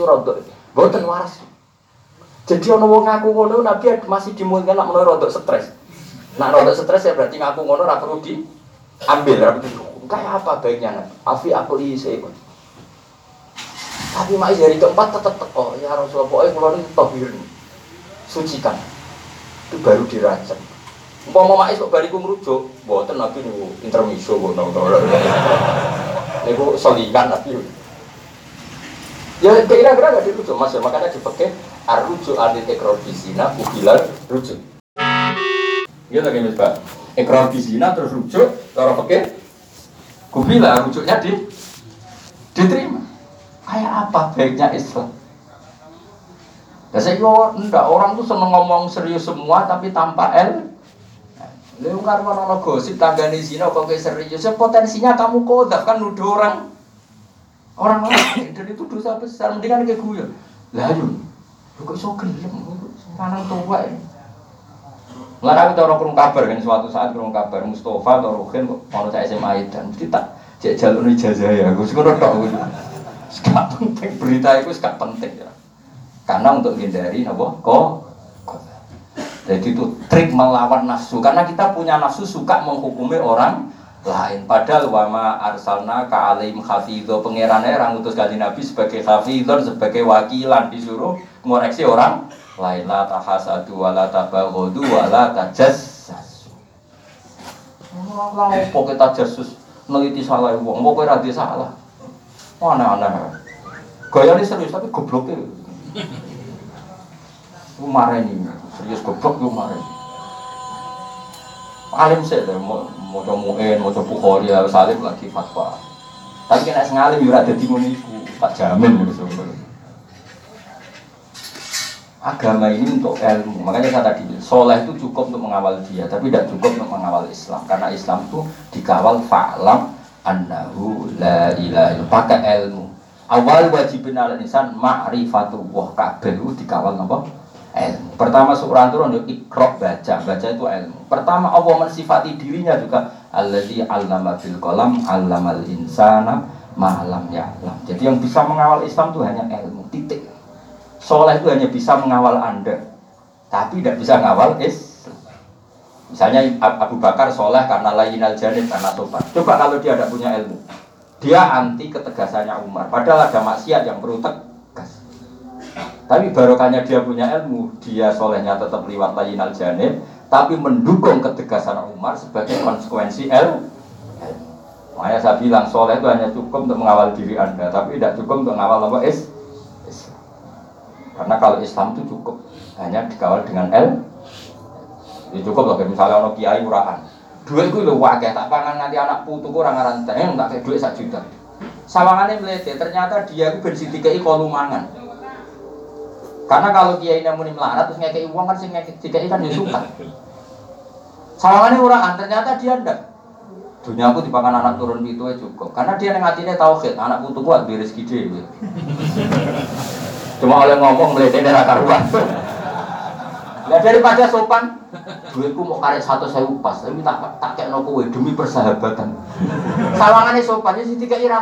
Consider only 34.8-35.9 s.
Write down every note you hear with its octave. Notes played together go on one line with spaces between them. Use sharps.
C#3 F#3 B3 A4
F#4 G4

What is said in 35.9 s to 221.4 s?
Iya lagi mas pak. Ekor bisina terus rujuk, cara pakai kubila rujuknya di diterima. Kayak apa baiknya Islam? Ya saya enggak orang tuh seneng ngomong serius semua tapi tanpa el Lalu karena ono gosip tanggane zina kok kayak serius, ya potensinya kamu kodak kan nuduh orang orang lain dan itu dosa besar. Mendingan kayak gue. Lah yuk, kok iso gelem tua ini. Mulai aku tahu kurung kabar kan suatu saat kurung kabar Mustafa atau Ruhin mau saya SMA dan mesti tak cek jalur ijazah ya. Gue sekarang tak gue. Sekarang penting berita itu sekarang penting ya. Karena untuk hindari nabo kok jadi itu trik melawan nafsu karena kita punya nafsu suka menghukumi orang lain. Padahal wama arsalna ka alim hafidho pangerannya orang utus kali Nabi sebagai hafidho sebagai wakilan disuruh mengoreksi orang lain la tahasadu wala tabaghadu wala tajassasu. Lah opo kita jasus neliti salah wong, mau kowe ra salah. Aneh-aneh. Gaya ini serius tapi gobloknya. Gue ini serius goblok gue alim sih deh mau mau comuin mau coba bukhori harus alim lagi fatwa. Tapi kena sengalim juga ada di muniku tak jamin gitu agama ini untuk ilmu. Makanya saya tadi soleh itu cukup untuk mengawal dia tapi tidak cukup untuk mengawal Islam. Karena Islam itu dikawal fa'lam annahu la ilaha pakai ilmu awal wajibin al insan ma'rifatullah kabeh dikawal apa ilmu. Pertama Quran turun untuk ikrok baca, baca itu ilmu. Pertama Allah mensifati dirinya juga alladzi 'allama bil qalam 'allamal insana ma'lam ya'lam. Jadi yang bisa mengawal Islam itu hanya ilmu, titik. Soleh itu hanya bisa mengawal Anda, tapi tidak bisa mengawal Islam. Misalnya Abu Bakar soleh karena lain al karena sopan. Coba kalau dia tidak punya ilmu, dia anti ketegasannya Umar. Padahal ada maksiat yang perlu tegas. Tapi barokahnya dia punya ilmu, dia solehnya tetap liwat lain al janib, tapi mendukung ketegasan Umar sebagai konsekuensi ilmu. Makanya saya bilang soleh itu hanya cukup untuk mengawal diri anda, tapi tidak cukup untuk mengawal apa is. Karena kalau Islam itu cukup hanya dikawal dengan L. Ya cukup lah, misalnya ono kiai murahan. Duit gue lu wakil, tak pangan nanti anak putu gue orang ngaran teh, tak kayak duit satu juta. Sawangannya melete, ternyata dia gue bensin tiga kolu mangan. Karena kalau kiai ini muni melarat terus ngekei uang kan sing ngekei tiga kan ya suka. Sawangannya murahan, ternyata dia ndak. Dunia aku dipakan anak turun itu ya cukup. Karena dia yang hatinya tauhid, anak putu kuat di rezeki dia. Cuma oleh ngomong melete darah karuan. Nah daripada sopan, duitku mau karek satu saya upas, tapi tak tak kayak no kue demi persahabatan. Sawangannya sopan, sih tiga ira